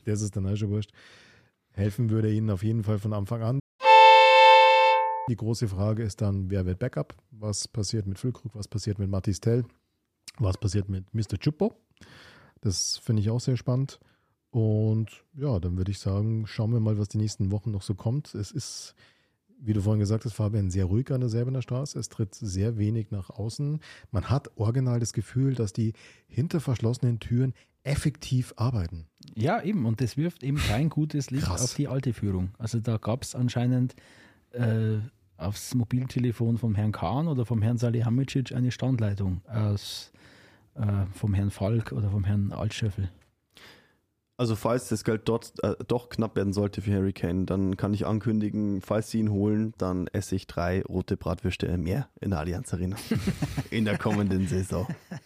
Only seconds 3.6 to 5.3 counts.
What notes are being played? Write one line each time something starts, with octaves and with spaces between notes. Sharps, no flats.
A4 C5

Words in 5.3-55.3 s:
Die große Frage ist dann, wer wird Backup? Was passiert mit Füllkrug? Was passiert mit Mathis Tell? Was passiert mit Mr. Chupo? Das finde ich auch sehr spannend. Und ja, dann würde ich sagen, schauen wir mal, was die nächsten Wochen noch so kommt. Es ist, wie du vorhin gesagt hast, Fabian, sehr ruhig an der Säbener Straße. Es tritt sehr wenig nach außen. Man hat original das Gefühl, dass die hinter verschlossenen Türen effektiv arbeiten. Ja, eben. Und das wirft eben kein gutes Licht Krass. auf die alte Führung. Also da gab es anscheinend äh, aufs Mobiltelefon vom Herrn Kahn oder vom Herrn Salihamidzic eine Standleitung aus, äh, vom Herrn Falk oder vom Herrn Altschöffel. Also falls das Geld dort äh, doch knapp werden sollte für Harry Kane, dann kann ich ankündigen, falls sie ihn holen, dann esse ich drei rote Bratwürste mehr in der Allianz Arena. in der kommenden Saison.